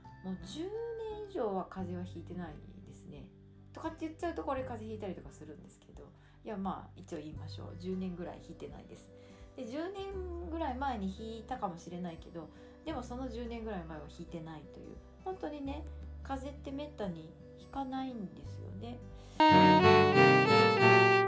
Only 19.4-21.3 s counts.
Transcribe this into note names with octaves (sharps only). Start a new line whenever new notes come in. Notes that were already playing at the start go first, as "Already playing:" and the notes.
Already playing: D#4
F#2 D3 F#3 A#3
G2 D3 A3 F#4
C3 D#3 G3 A#3 G4
A2 G3 A#3 A4
A#2 F#3 A3 G4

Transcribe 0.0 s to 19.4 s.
もう10 年以上は風邪はひいてないですね。とかって言っちゃうとこれ風邪ひいたりとかするんですけど いやまあ一応言いましょう10年ぐらいひいてないです。で10年ぐらい前に引いたかもしれないけど でもその10年ぐらい前は引いてないという本当にね 風邪ってめったにひかないんですよね。